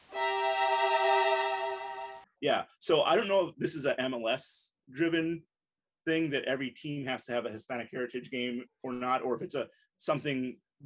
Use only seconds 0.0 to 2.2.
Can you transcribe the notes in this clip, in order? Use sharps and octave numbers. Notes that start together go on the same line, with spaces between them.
G4 E5 A#5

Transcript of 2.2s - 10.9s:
yeah. So I don't know if this is a MLS driven thing that every team has to have a Hispanic heritage game or not, or if it's a something